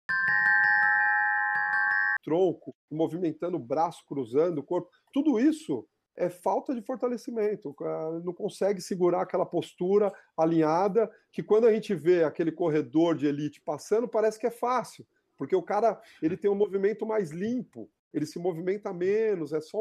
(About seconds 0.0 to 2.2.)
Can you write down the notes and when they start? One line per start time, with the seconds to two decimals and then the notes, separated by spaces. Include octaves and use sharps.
0.09 C6 G6 A6
0.28 G#5 G#6 A#6
0.45 G#5 G6 A6
0.64 G#5 G#6 A#6
0.83 E6 G#6
1.00 G#5
1.19 C6
1.38 C6
1.55 C#6 G#6
1.73 C#6 G6 A6
1.91 G#5 G#6 A#6